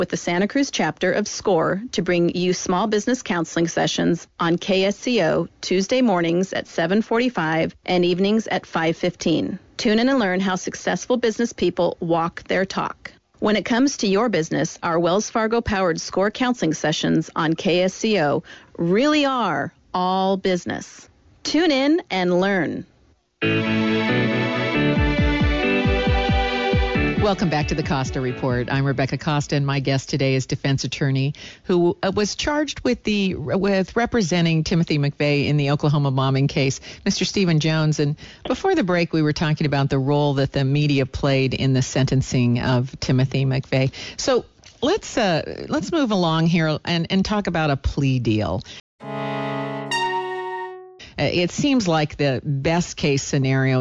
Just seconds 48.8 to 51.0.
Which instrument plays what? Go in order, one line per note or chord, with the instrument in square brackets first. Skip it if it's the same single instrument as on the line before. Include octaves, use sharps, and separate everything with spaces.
[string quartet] C#3 G#3 A3
[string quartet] F#4 [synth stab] A#5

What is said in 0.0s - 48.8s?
with the Santa Cruz chapter of SCORE to bring you small business counseling sessions on KSCO Tuesday mornings at 7:45 and evenings at 5:15. Tune in and learn how successful business people walk their talk. When it comes to your business, our Wells Fargo powered SCORE counseling sessions on KSCO really are all business. Tune in and learn. Welcome back to the Costa Report. I'm Rebecca Costa, and my guest today is defense attorney who uh, was charged with the with representing Timothy McVeigh in the Oklahoma bombing case, Mr. Stephen Jones. And before the break, we were talking about the role that the media played in the sentencing of Timothy McVeigh. So let's uh, let's move along here and, and talk about a plea deal.